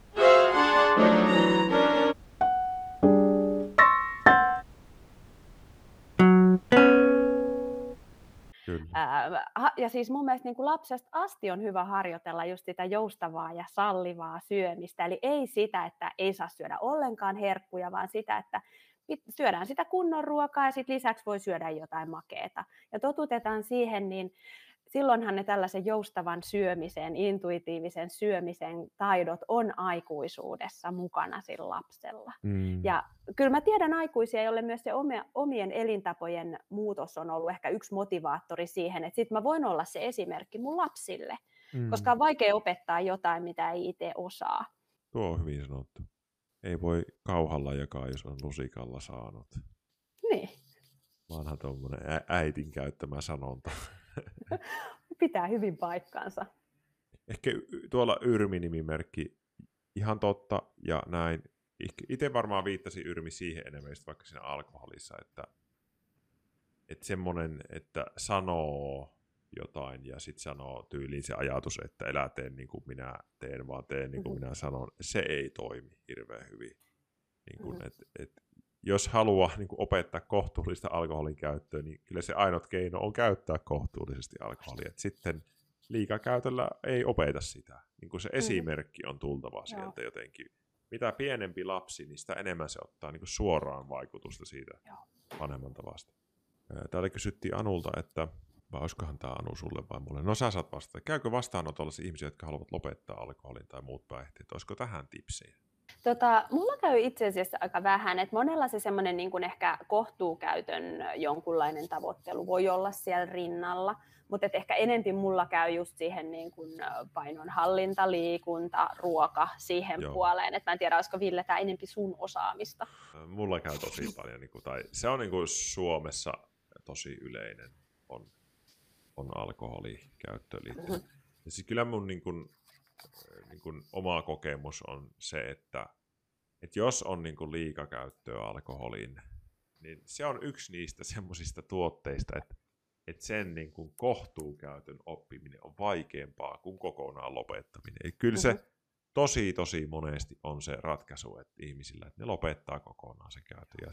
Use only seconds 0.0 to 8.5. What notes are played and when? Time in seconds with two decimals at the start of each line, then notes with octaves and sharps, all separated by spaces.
0.16 F4 F#4 G#4 C5 E5 F5
0.53 D4 G#4 D5 F#5 A5 C6
0.97 F3 F#3 A3 D4 D#4 C#5
1.29 E3 F#3 A#5
1.70 C#4 D4 A#4
2.41 F#5
3.03 G3 D4 G#4
3.78 C6 C#6 E6 A6 A#6
4.26 F#5 C6 E6 G6 A6
6.19 F#3
6.72 B3 C#4